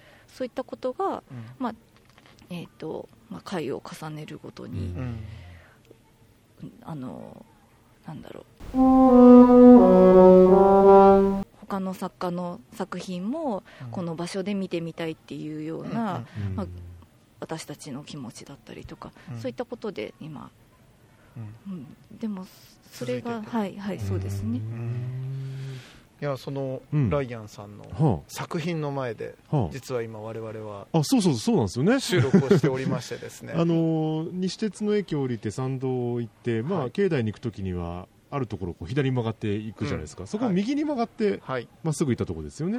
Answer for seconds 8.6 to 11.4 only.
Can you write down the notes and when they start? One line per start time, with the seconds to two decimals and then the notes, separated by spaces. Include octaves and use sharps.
8.75 C4
9.09 B3
9.44 B3
9.78 F#3
10.14 F#3
10.49 G3
10.84 G3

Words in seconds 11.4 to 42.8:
他の作家の作品もこの場所で見てみたいっていうような、まあ、私たちの気持ちだったりとか、そういったことで今、うん、でもそれがはいはいそうですね。いやその、ライアンさんの作品の前で、はあ、実は今我々はあそうそうそうなんですよね。収録をしておりましてですね。あの西鉄の駅を降りて参道を行って、まあ、はい、境内に行くときにはあるところこう左に曲がっていくじゃないですか、うん、そこを右に曲がってま、はい、っすぐ行ったところですよね。